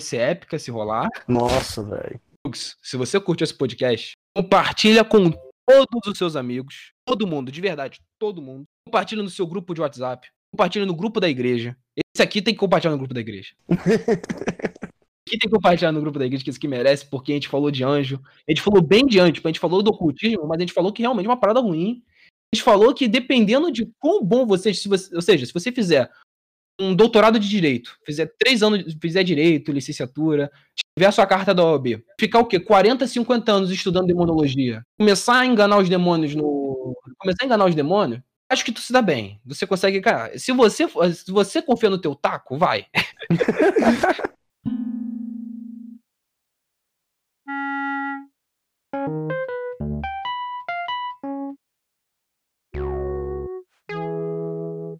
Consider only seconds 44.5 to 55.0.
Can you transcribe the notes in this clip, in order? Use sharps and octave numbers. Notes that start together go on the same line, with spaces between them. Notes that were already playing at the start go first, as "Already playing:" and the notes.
A3 B3 C4
C#4
C#4
D#3
C5
B4
D2
G5
B5
F5
B5
C#4
C#2 F#4
E3 G#4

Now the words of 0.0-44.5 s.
ser épica se rolar. Nossa, velho. Se você curtiu esse podcast, compartilha com todos os seus amigos, todo mundo, de verdade, todo mundo. Compartilha no seu grupo de WhatsApp, compartilha no grupo da igreja. Esse aqui tem que compartilhar no grupo da igreja. Aqui tem que compartilhar no grupo da igreja, que isso que merece, porque a gente falou de anjo. A gente falou bem de anjo, tipo, a gente falou do ocultismo, mas a gente falou que realmente é uma parada ruim. A gente falou que dependendo de quão bom você, se você ou seja, se você fizer um doutorado de direito, fizer três anos, fizer direito, licenciatura, ver a sua carta da OAB, ficar o quê? 40, 50 anos estudando demonologia, começar a enganar os demônios no. Começar a enganar os demônios, acho que tu se dá bem. Você consegue, cara. Se você, se você confia no teu taco, vai.